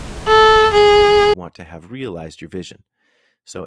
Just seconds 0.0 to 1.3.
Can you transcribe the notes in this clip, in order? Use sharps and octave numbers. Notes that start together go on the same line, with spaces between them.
A4
G#4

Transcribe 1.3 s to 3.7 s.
want to have realized your vision. So,